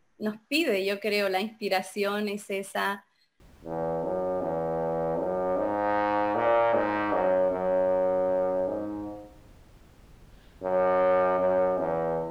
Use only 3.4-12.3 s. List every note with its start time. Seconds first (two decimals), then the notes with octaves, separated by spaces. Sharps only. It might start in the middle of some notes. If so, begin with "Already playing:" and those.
3.64 E2
4.04 F#2
4.41 E2
5.19 F#2
5.57 G#2
6.35 A#2
6.74 G#2
7.14 F#2
7.51 F#2
8.68 G#2
10.63 F#2
11.39 F#2
11.78 E2